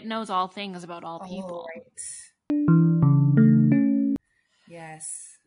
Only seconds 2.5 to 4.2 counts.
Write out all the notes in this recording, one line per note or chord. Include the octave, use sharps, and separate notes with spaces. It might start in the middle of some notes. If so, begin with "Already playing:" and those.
Already playing: D4
E3
C#3
A3
C#4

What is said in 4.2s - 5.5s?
Yes.